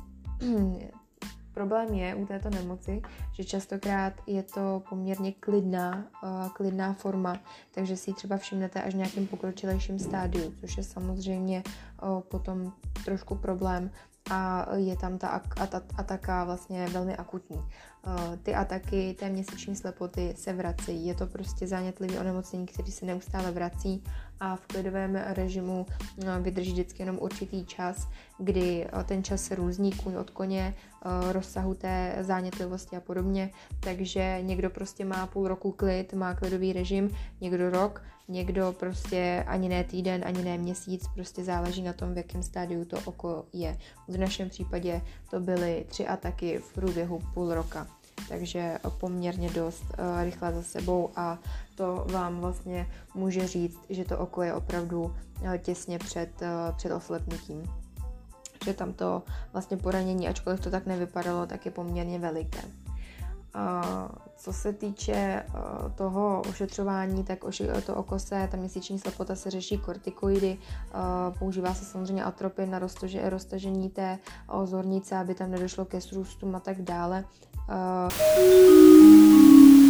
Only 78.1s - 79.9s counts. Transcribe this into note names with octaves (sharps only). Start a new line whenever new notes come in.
D#5
F#4
F#4
D#4
D#4
G#3
D#4
C#4
C#4
C#4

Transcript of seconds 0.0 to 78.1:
Problém je u této nemoci, že častokrát je to poměrně klidná, uh, klidná forma, takže si ji třeba všimnete až v nějakém pokročilejším stádiu, což je samozřejmě uh, potom trošku problém a je tam ta ataka vlastně velmi akutní. Eh, ty ataky té měsíční slepoty se vracejí. Je to prostě zánětlivý onemocnění, který se neustále vrací a v klidovém režimu eh, vydrží vždycky jenom určitý čas, kdy eh, ten čas se různí kůň od koně, rozsahu té zánětlivosti a podobně. Takže někdo prostě má půl roku klid, má klidový režim, někdo rok, někdo prostě ani ne týden, ani ne měsíc, prostě záleží na tom, v jakém stádiu to oko je. V našem případě to byly tři ataky v průběhu půl roka takže poměrně dost uh, rychle za sebou a to vám vlastně může říct, že to oko je opravdu uh, těsně před, uh, před oslepnutím. Že tam to vlastně poranění, ačkoliv to tak nevypadalo, tak je poměrně veliké. Co se týče toho ošetřování, tak to oko se, ta měsíční slepota se řeší kortikoidy, používá se samozřejmě atropin na roztažení té zornice, aby tam nedošlo ke srůstům a tak dále.